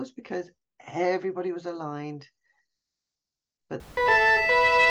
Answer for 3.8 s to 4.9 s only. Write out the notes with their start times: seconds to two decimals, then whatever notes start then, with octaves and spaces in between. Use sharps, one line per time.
3.97 B4
4.08 A4 E5
4.49 B4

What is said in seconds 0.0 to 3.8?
was because everybody was aligned, but